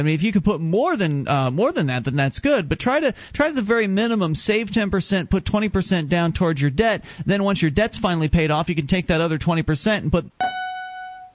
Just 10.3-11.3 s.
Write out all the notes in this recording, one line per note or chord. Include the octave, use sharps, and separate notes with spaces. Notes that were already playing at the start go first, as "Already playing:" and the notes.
F#5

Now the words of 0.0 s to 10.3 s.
I mean, if you could put more than uh, more than that, then that's good. But try to try to the very minimum save 10% put 20% down towards your debt. Then once your debt's finally paid off, you can take that other 20% and put